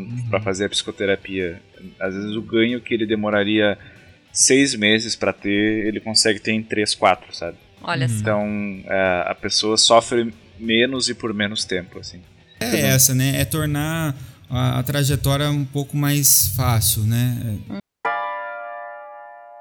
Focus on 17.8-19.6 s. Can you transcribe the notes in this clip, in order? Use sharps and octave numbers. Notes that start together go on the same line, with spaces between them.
D5 F5 G#5 B5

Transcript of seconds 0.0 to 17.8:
para fazer a psicoterapia. Às vezes o ganho que ele demoraria seis meses para ter, ele consegue ter em três, quatro, sabe? Olha só. Então é, a pessoa sofre menos e por menos tempo, assim. É essa, né? É tornar a, a trajetória um pouco mais fácil, né?